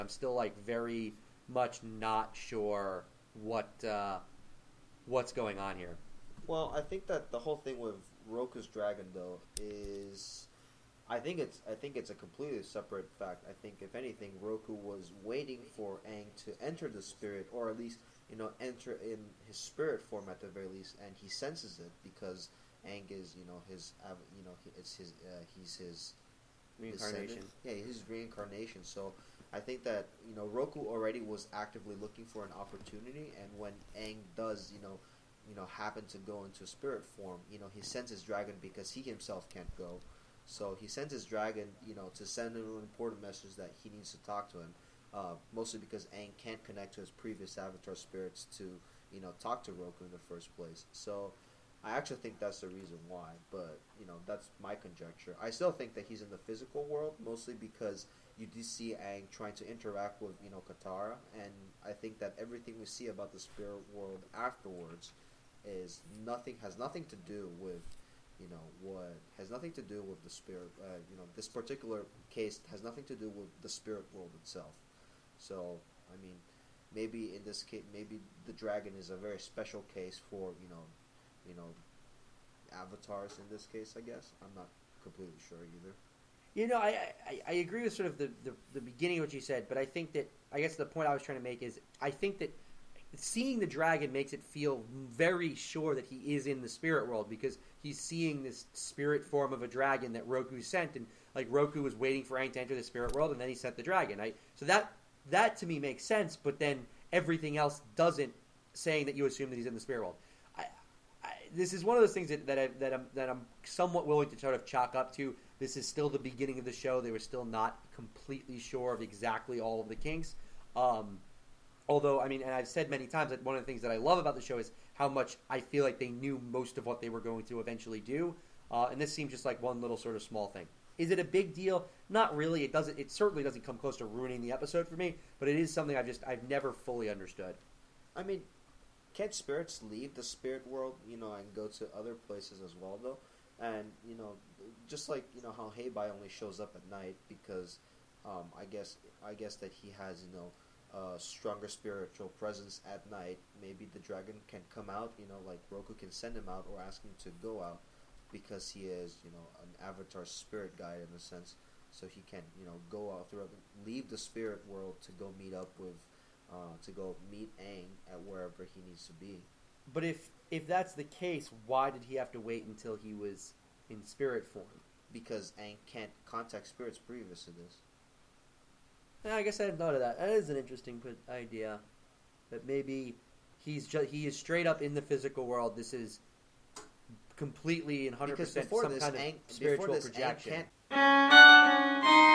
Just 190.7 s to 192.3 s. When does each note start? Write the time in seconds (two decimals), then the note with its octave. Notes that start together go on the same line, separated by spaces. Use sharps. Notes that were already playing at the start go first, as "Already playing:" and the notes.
190.91 C#4
191.29 D4 F#5
191.63 C#4
192.02 D#4 C6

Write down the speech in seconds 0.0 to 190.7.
I'm still like very much not sure what uh, what's going on here. Well, I think that the whole thing with Roku's dragon though is I think it's I think it's a completely separate fact. I think if anything Roku was waiting for Aang to enter the spirit or at least, you know, enter in his spirit form at the very least and he senses it because Aang is, you know, his you know, it's his uh, he's his Reincarnation. Yeah, his reincarnation. So I think that you know Roku already was actively looking for an opportunity, and when Aang does, you know, you know, happen to go into spirit form, you know, he sends his dragon because he himself can't go. So he sends his dragon, you know, to send an important message that he needs to talk to him. Uh, mostly because Aang can't connect to his previous avatar spirits to, you know, talk to Roku in the first place. So I actually think that's the reason why. But you know, that's my conjecture. I still think that he's in the physical world mostly because you do see Aang trying to interact with you know Katara, and I think that everything we see about the spirit world afterwards is nothing has nothing to do with you know what has nothing to do with the spirit. Uh, you know, this particular case has nothing to do with the spirit world itself. So I mean, maybe in this case, maybe the dragon is a very special case for you know, you know, avatars in this case. I guess I'm not completely sure either. You know, I, I, I agree with sort of the, the, the beginning of what you said, but I think that I guess the point I was trying to make is I think that seeing the dragon makes it feel very sure that he is in the spirit world because he's seeing this spirit form of a dragon that Roku sent, and like Roku was waiting for Aang to enter the spirit world, and then he sent the dragon. I so that that to me makes sense, but then everything else doesn't, saying that you assume that he's in the spirit world. I, I, this is one of those things that that, I, that I'm that I'm somewhat willing to sort of chalk up to. This is still the beginning of the show. They were still not completely sure of exactly all of the kinks. Um, although, I mean, and I've said many times that one of the things that I love about the show is how much I feel like they knew most of what they were going to eventually do. Uh, and this seems just like one little sort of small thing. Is it a big deal? Not really. It doesn't. It certainly doesn't come close to ruining the episode for me. But it is something I've just I've never fully understood. I mean, can spirits leave the spirit world, you know, and go to other places as well, though? And you know, just like you know how Heibai only shows up at night because um, I guess I guess that he has you know a stronger spiritual presence at night. Maybe the dragon can come out, you know, like Roku can send him out or ask him to go out because he is you know an avatar spirit guide in a sense. So he can you know go out throughout, leave the spirit world to go meet up with, uh, to go meet Aang at wherever he needs to be. But if if that's the case, why did he have to wait until he was in spirit form? because Aang can't contact spirits previous to this. Yeah, I guess I hadn't thought of that. That is an interesting idea. That maybe he's just he is straight up in the physical world. This is completely and hundred percent before some this, kind of Aang, spiritual before this, Aang can't